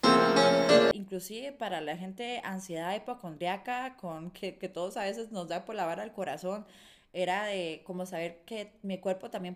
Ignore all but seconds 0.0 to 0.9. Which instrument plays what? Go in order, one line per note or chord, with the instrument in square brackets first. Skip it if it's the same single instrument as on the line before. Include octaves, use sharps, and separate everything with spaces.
[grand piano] D2 C#3 F3 A#3 [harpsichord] C4
[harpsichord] C#4
[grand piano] C#3 F3 A#3 [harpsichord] D4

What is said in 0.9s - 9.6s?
inclusive para la gente ansiedad hipocondriaca, con que, que todos a veces nos da por la vara al corazón, era de como saber que mi cuerpo también